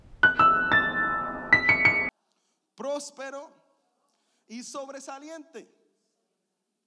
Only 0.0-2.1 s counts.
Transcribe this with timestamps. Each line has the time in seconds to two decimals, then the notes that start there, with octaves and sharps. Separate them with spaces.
0.23 F#6
0.39 E6
0.72 A6
1.53 B6
1.69 C#7
1.85 C#7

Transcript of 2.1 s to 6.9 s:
próspero y sobresaliente.